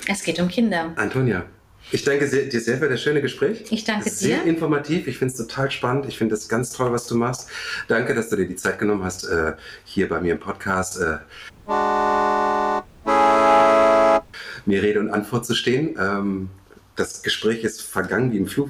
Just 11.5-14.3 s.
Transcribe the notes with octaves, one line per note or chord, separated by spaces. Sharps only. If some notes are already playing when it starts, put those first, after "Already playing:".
G#3 D4 F#4
A3 C#4 E4 G#4